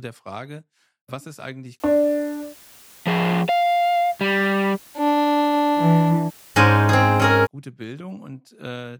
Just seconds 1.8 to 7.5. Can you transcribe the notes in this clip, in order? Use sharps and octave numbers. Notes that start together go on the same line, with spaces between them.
D4
F3 G#4
F5
G3
D4
E3
G#2 C#4 D4 C5 D#5 G#5
C4 G#4
C#4 G#4 A#4